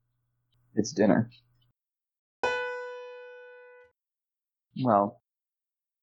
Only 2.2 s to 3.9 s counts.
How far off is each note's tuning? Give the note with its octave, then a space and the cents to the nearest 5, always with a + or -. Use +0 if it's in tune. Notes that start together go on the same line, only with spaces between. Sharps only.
B4 +0 A5 -30